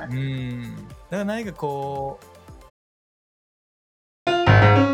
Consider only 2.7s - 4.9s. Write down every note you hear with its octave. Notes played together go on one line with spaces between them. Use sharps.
F4
G#1
G#2
C#4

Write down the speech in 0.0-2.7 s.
うん。だから何かこう